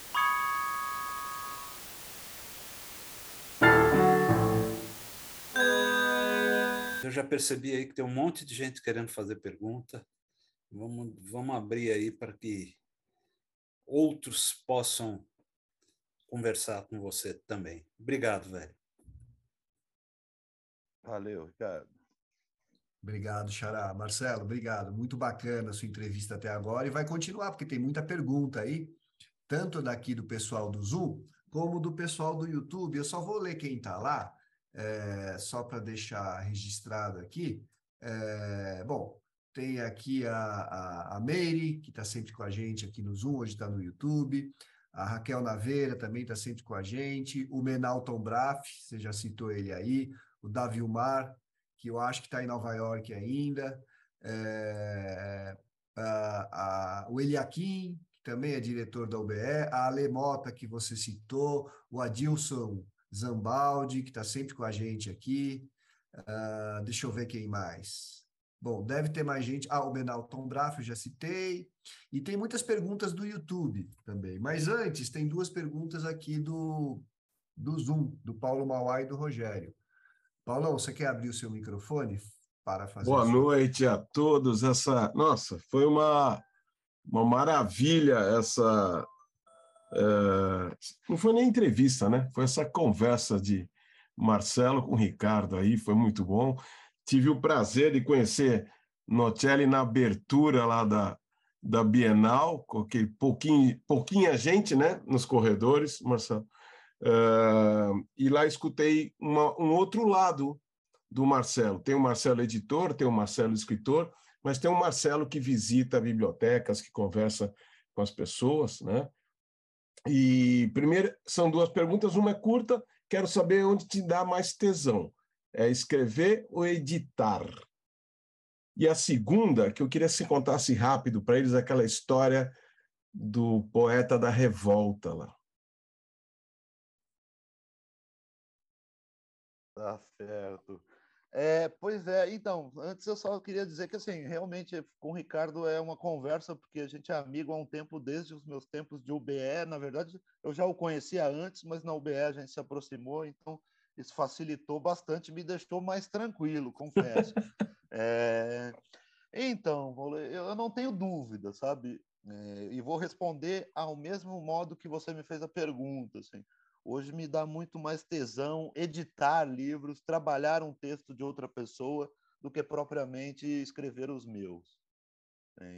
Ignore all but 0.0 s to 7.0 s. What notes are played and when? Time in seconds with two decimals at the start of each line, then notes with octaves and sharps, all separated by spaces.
0.15 B5 C#6 D#6 G#6 C#7
3.61 D#1 E4 A4 F6 A6 C7
3.92 D3 F#3
4.28 A#1 A2
5.56 G#3 B3 G6 G#6